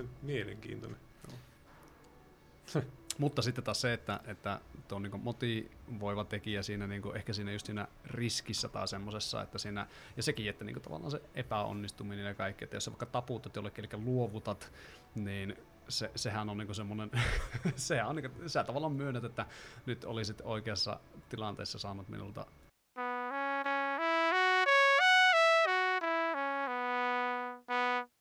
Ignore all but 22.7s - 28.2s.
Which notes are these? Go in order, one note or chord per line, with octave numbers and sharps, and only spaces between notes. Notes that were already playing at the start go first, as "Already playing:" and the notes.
B3
C#4
C#4
E4
F#4
C#5
F#5
E5
F#4
E4
C#4
B3
B3